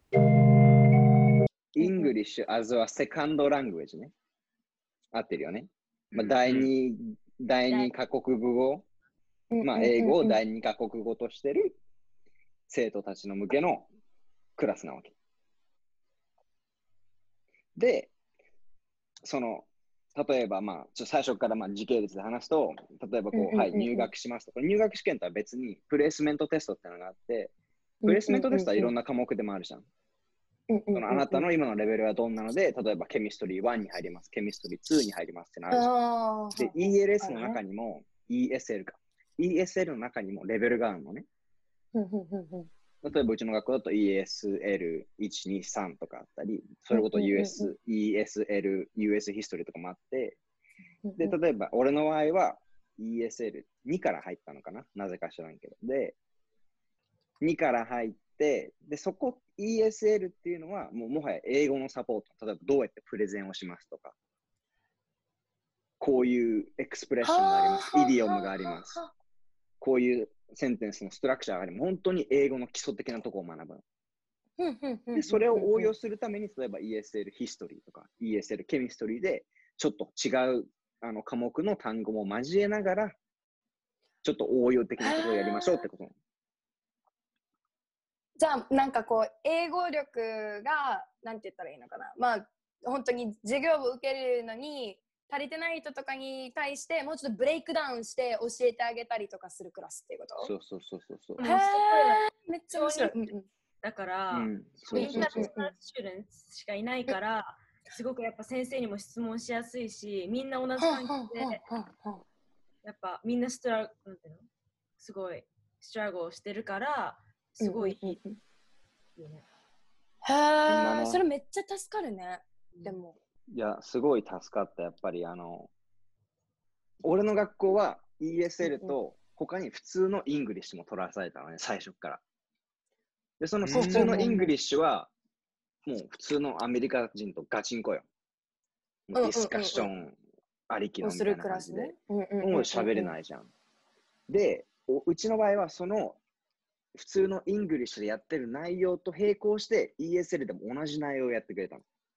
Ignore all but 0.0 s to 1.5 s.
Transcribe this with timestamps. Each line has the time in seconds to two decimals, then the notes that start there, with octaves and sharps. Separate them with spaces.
0.14 C3 D#3 G#3 F5
0.93 F#5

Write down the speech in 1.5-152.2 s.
English as a second language ね。合ってるよね。まあ、第二、第二カ国語、まあ、英語を第二カ国語としてる生徒たちの向けのクラスなわけ。で、その、例えば、まあ、ちょ最初からまあ時系列で話すと、例えばこう、はい、入学しますと。これ入学試験とは別に、プレイスメントテストってのがあって、プレイスメントテストはいろんな科目でもあるじゃん。そのあなたの今のレベルはどんなので、例えばケミストリー1に入ります、ケミストリー2に入りますってなる で、ELS の中にも、ESL か。ESL の中にもレベルがあるのね。例 えばうちの学校だと ESL1、2、3とかあったり、それごと US、ESL、US ヒストリーとかもあって、で、例えば俺の場合は ESL2 から入ったのかな？なぜか知らんけど。で、2から入って、で、そこ ESL っていうのはもうもはや英語のサポート。例えばどうやってプレゼンをしますとか、こういうエクスプレッションがあります。イディオムがあります。こういうセンテンスのストラクチャーがあります。本当に英語の基礎的なところを学ぶの。で、それを応用するために、例えば ESL ヒストリーとか ESL ケミストリーで、ちょっと違うあの科目の単語も交えながら、ちょっと応用的なことをやりましょうってこと。じゃあ、なんかこう、英語力が、なんて言ったらいいのかな。まあ、本当に授業を受けるのに、足りてない人とかに対して、もうちょっとブレイクダウンして教えてあげたりとかするクラスっていうこと？そうそうそうそうそう。うんへーめっちゃ面白い。うんうんだから、うん、そうそうそう。ターナショナルスチューデンツしかいないから、すごくやっぱ先生にも質問しやすいし、みんな同じ環境で、やっぱみんなストラなんていうのすごい struggle をしてるから、すごいいいよね。へなねーそれめっちゃ助かるね。でも。いや、すごい助かった。やっぱり、あの、俺の学校は ESL と他に普通の English も取らされたのね、最初から。で、その普通の English は、もう普通のアメリカ人とガチンコよ。もうディスカッションありきのみたいをするクな感じでもう喋れないじゃん。で、おうちの場合はその 普通の English でやってる内容と並行して ESL でも同じ内容をやってくれたの。